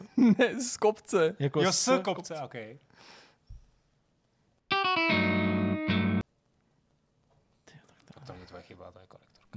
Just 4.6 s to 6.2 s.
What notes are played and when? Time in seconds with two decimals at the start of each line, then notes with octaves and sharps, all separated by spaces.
4.72 G4
4.84 F#4
4.96 E4
5.09 G2 F#3 A3 D#4
5.88 G2 F#3 A3